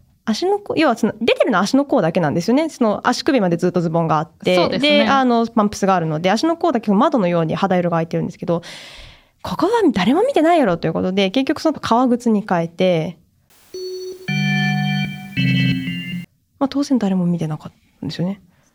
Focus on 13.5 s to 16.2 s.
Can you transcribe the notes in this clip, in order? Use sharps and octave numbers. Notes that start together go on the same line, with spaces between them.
F#4
D3 G3 F#5
C3 E3 F#3 C4
F3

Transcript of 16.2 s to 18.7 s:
まあ当然誰も見てなかったんですよね。